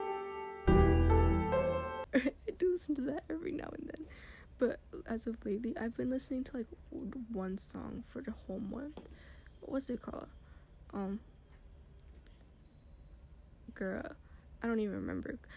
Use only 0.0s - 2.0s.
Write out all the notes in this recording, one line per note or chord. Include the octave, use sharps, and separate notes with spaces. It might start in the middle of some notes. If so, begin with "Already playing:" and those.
Already playing: G4 A4
E1 E2 E3 G3 G4
A4
C5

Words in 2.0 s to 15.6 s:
I do listen to that every now and then. But as of lately, I've been listening to like one song for the whole month what's it called? Um, girl, I don't even remember.